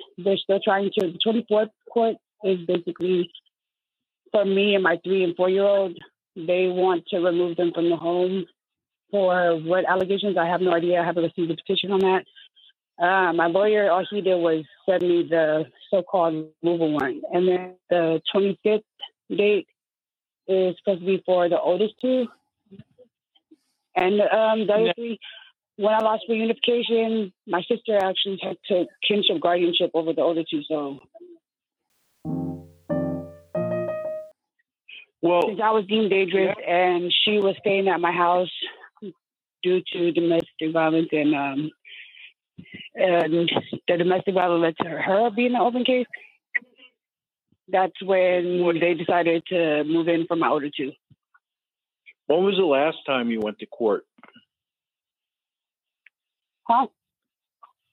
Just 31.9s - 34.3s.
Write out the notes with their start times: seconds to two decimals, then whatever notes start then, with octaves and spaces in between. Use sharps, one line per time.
32.25 F2 D#3
32.89 F2 D#3 D5
33.55 A#2 F3 D#5
33.71 D#5
33.88 D#5
34.05 D#5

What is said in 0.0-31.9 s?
They're still trying to, the 24th court is basically for me and my three and four year old. They want to remove them from the home for what allegations? I have no idea. I haven't received a petition on that. Uh, my lawyer, all he did was send me the so-called removal warrant. And then the 25th date is supposed to be for the oldest two. And um, the other when I lost reunification, my sister actually had took kinship guardianship over the older two. So